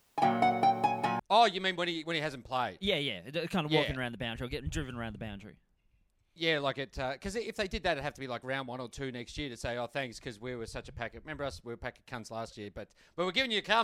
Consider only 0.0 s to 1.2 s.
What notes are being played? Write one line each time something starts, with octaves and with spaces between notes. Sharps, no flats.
G#5
A#2 F#3 A#3 G5
F#5
G5
G#5
A#2 F#3 G#5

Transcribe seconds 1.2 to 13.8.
Oh, you mean when he when he hasn't played? Yeah, yeah, kind of Yeah. walking around the boundary or getting driven around the boundary. Yeah, like it, because if they did that, it'd have to be like round one or two next year to say, "Oh, thanks," because we were such a pack of. Remember us? We were a pack of cunts last year, but but we're giving you a car,